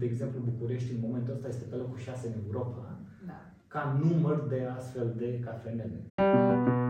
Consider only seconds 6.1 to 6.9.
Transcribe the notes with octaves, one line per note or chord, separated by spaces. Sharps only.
G3
B2
B3
B2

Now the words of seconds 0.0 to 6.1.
exemplu, București în momentul ăsta este pe locul 6 în Europa, da. Ca număr de astfel de cafenele.